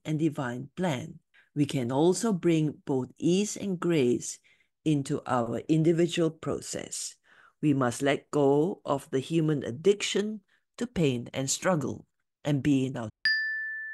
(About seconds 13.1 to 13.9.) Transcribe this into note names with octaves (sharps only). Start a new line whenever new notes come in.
A6